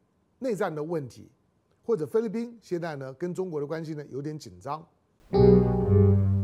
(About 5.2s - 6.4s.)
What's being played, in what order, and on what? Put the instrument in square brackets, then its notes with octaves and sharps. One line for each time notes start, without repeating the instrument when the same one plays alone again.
[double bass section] B1 B2 [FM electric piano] F#3 G4 G#4
[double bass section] G2